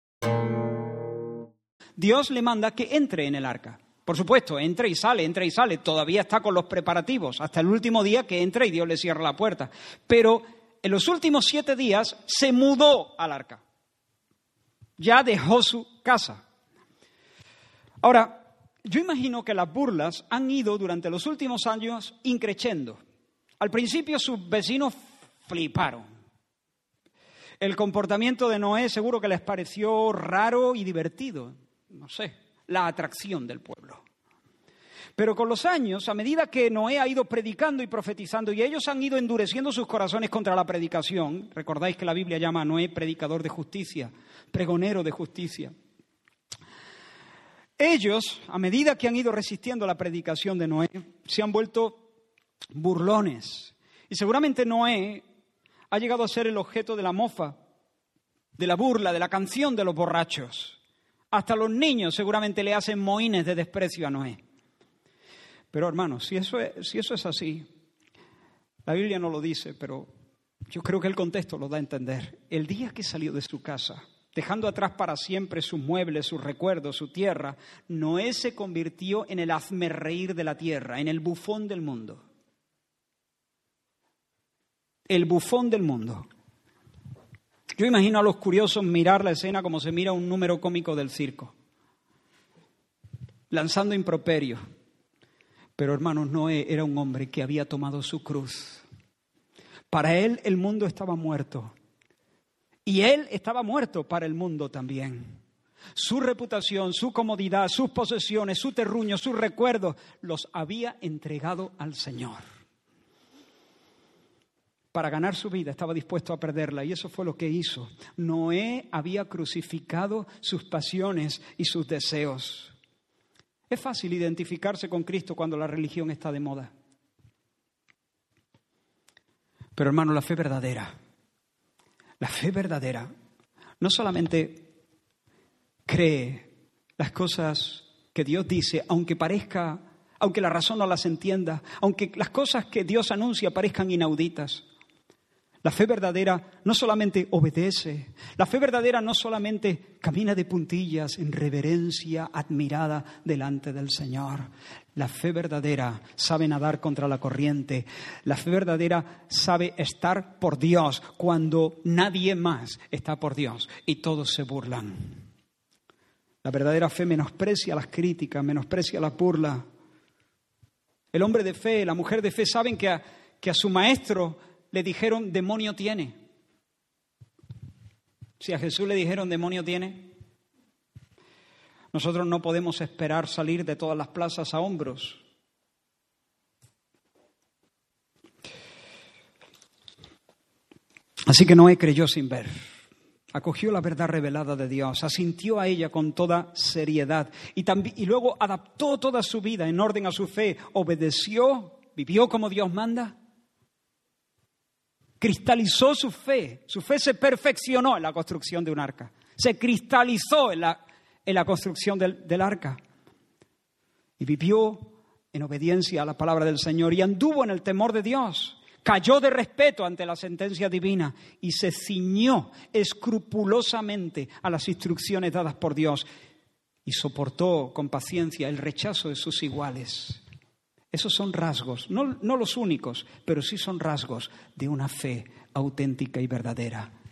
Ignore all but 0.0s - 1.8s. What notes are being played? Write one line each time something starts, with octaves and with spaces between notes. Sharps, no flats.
A#2 D#3 A3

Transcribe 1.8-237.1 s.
Dios le manda que entre en el arca. Por supuesto, entra y sale, entra y sale, todavía está con los preparativos, hasta el último día que entra y Dios le cierra la puerta. Pero en los últimos siete días se mudó al arca. Ya dejó su casa. Ahora, yo imagino que las burlas han ido durante los últimos años increciendo. Al principio sus vecinos fliparon el comportamiento de Noé seguro que les pareció raro y divertido. No sé, la atracción del pueblo. Pero con los años, a medida que Noé ha ido predicando y profetizando y ellos han ido endureciendo sus corazones contra la predicación, recordáis que la Biblia llama a Noé predicador de justicia, pregonero de justicia. Ellos, a medida que han ido resistiendo la predicación de Noé, se han vuelto burlones. Y seguramente Noé ha llegado a ser el objeto de la mofa, de la burla, de la canción de los borrachos. Hasta los niños seguramente le hacen moines de desprecio a Noé. Pero hermanos, si eso es, si eso es así, la Biblia no lo dice, pero yo creo que el contexto lo da a entender. El día que salió de su casa, dejando atrás para siempre sus muebles, sus recuerdos, su tierra, Noé se convirtió en el hazmerreír de la tierra, en el bufón del mundo. El bufón del mundo. Yo imagino a los curiosos mirar la escena como se mira un número cómico del circo, lanzando improperio. Pero hermanos, Noé era un hombre que había tomado su cruz. Para él el mundo estaba muerto. Y él estaba muerto para el mundo también. Su reputación, su comodidad, sus posesiones, su terruño, sus recuerdos, los había entregado al Señor. Para ganar su vida estaba dispuesto a perderla y eso fue lo que hizo. Noé había crucificado sus pasiones y sus deseos. Es fácil identificarse con Cristo cuando la religión está de moda. Pero hermano, la fe verdadera, la fe verdadera, no solamente cree las cosas que Dios dice, aunque parezca, aunque la razón no las entienda, aunque las cosas que Dios anuncia parezcan inauditas. La fe verdadera no solamente obedece, la fe verdadera no solamente camina de puntillas en reverencia admirada delante del Señor. La fe verdadera sabe nadar contra la corriente. La fe verdadera sabe estar por Dios cuando nadie más está por Dios y todos se burlan. La verdadera fe menosprecia las críticas, menosprecia la burla. El hombre de fe, la mujer de fe saben que a, que a su maestro le dijeron demonio tiene. Si a Jesús le dijeron demonio tiene, nosotros no podemos esperar salir de todas las plazas a hombros. Así que Noé creyó sin ver, acogió la verdad revelada de Dios, asintió a ella con toda seriedad y, y luego adaptó toda su vida en orden a su fe, obedeció, vivió como Dios manda cristalizó su fe, su fe se perfeccionó en la construcción de un arca, se cristalizó en la, en la construcción del, del arca y vivió en obediencia a la palabra del Señor y anduvo en el temor de Dios. Cayó de respeto ante la sentencia divina y se ciñó escrupulosamente a las instrucciones dadas por Dios y soportó con paciencia el rechazo de sus iguales. Esos son rasgos, no, no, los únicos, pero sí son rasgos de una fe auténtica y verdadera.